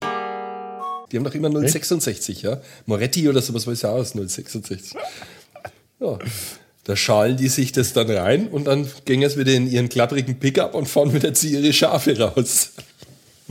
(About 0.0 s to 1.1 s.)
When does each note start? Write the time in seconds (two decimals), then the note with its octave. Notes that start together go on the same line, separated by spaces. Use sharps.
0.02 G3 A#3 G#4 F#5
0.80 C#6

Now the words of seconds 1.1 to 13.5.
Die haben doch immer 066, ja. Moretti oder sowas weiß ja aus 066. Ja. Da schalen die sich das dann rein und dann gehen es wieder in ihren klapprigen Pickup und fahren wieder zu ihre Schafe raus.